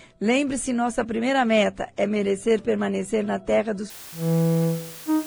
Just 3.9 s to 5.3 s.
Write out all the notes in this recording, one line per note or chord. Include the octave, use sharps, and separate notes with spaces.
E3
D#4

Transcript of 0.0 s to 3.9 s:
Lembre-se, nossa primeira meta é merecer permanecer na terra dos